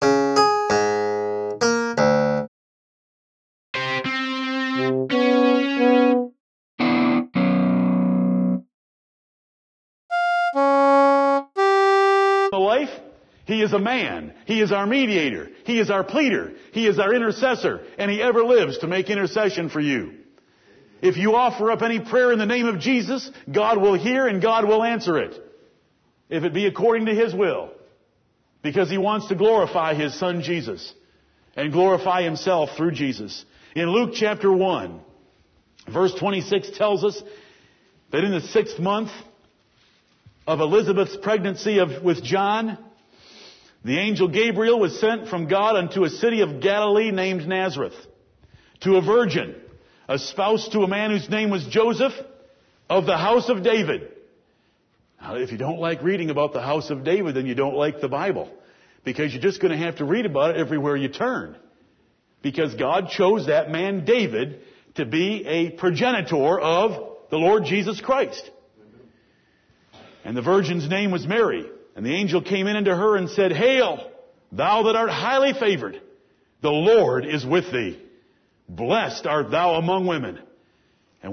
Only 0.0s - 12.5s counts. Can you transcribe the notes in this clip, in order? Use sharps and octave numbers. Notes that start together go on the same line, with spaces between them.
C#3
G#4
G#2
A#3
D2
G4 C5
C4
C3
B3 C#4
B3
A3 B3 C4 D4 E4 F#5
F#3 B3 C#4
F5
C#4
G4